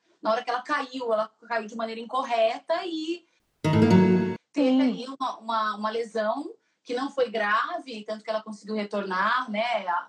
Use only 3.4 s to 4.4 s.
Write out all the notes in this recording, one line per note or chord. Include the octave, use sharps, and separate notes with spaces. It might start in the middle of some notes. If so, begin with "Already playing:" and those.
D#3
A2
A#3
F#3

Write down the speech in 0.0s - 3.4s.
na hora que ela caiu, ela caiu de maneira incorreta e